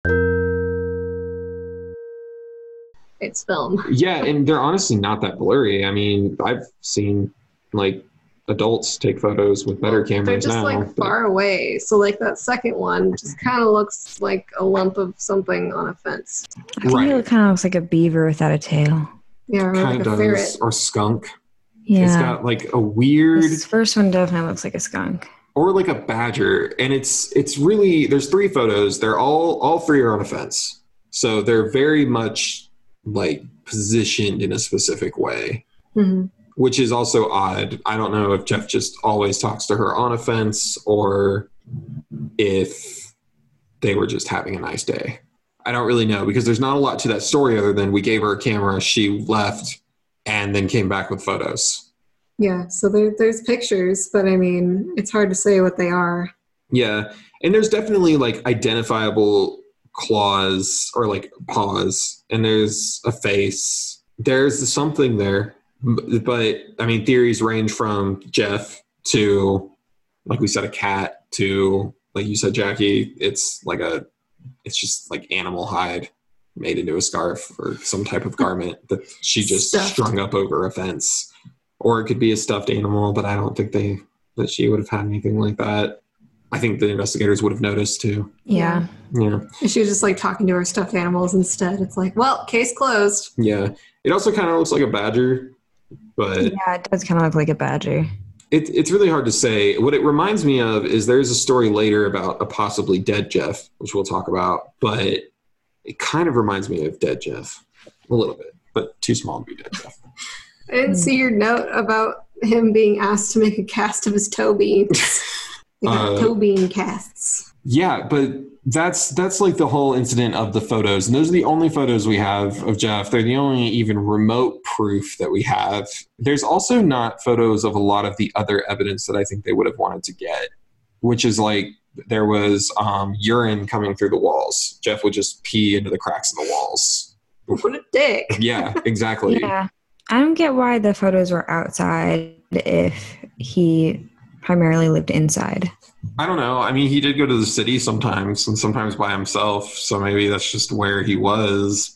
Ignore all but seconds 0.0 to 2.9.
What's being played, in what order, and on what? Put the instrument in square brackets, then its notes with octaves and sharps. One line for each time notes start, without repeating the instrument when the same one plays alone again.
[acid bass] F2 [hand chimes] A#4 G6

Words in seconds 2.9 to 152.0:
it's film. yeah, and they're honestly not that blurry. I mean, I've seen like adults take photos with better cameras They're just now. like but- far away. So like that second one just kind of looks like a lump of something on a fence. I think Right. it kind of looks like a beaver without a tail. Yeah, or like kind a of ferret. does, or skunk. Yeah. It's got like a weird this first one definitely looks like a skunk. or like a badger, and it's it's really there's three photos. They're all all three are on a fence, so they're very much like positioned in a specific way. Mhm. Which is also odd. I don't know if Gef just always talks to her on offense or if they were just having a nice day. I don't really know because there's not a lot to that story other than we gave her a camera, she left, and then came back with photos. Yeah, so there, there's pictures, but I mean it's hard to say what they are. Yeah. And there's definitely like identifiable claws or like paws, and there's a face. There's something there. But I mean, theories range from Gef to, like we said, a cat to, like you said, Jackie, it's like a, it's just like animal hide made into a scarf or some type of garment that she just Stuffed. strung up over a fence. Or it could be a stuffed animal, but I don't think they, that she would have had anything like that. I think the investigators would have noticed too. Yeah. Yeah. She was just like talking to her stuffed animals instead. It's like, well, case closed. Yeah. It also kind of looks like a badger, but Yeah, it does kind of look like a badger. it, it's really hard to say. What it reminds me of is there's a story later about a possibly dead Gef, which we'll talk about, but it kind of reminds me of dead Gef a little bit, but too small to be dead Gef. I didn't see your note about him being asked to make a cast of his toe beans. They got Uh, toe bean casts. Yeah, but that's that's like the whole incident of the photos, and those are the only photos we have of Gef. They're the only even remote proof that we have. There's also not photos of a lot of the other evidence that I think they would have wanted to get, which is like there was um, urine coming through the walls. Gef would just pee into the cracks in the walls. What a dick. Yeah, exactly. Yeah. I don't get why the photos were outside if he primarily lived inside. I don't know. I mean, he did go to the city sometimes, and sometimes by himself. So maybe that's just where he was.